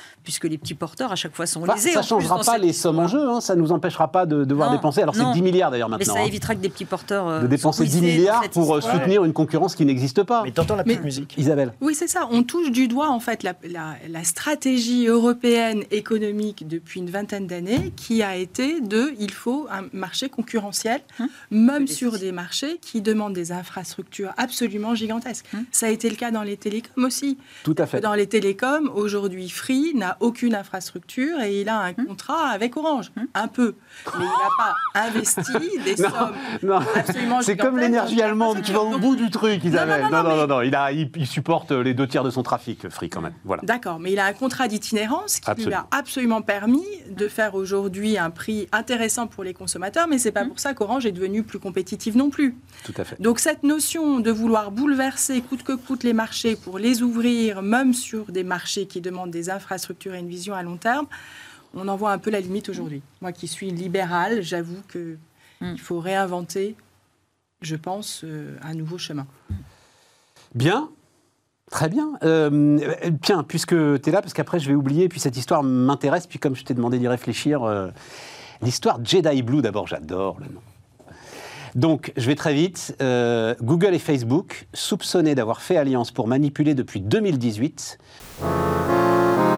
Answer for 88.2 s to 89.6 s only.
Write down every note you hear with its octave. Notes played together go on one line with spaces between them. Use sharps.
F2 C#3 E3 A3
A#2 F3 A3 C#4 F4
C3 F3 G#3 C4 D#4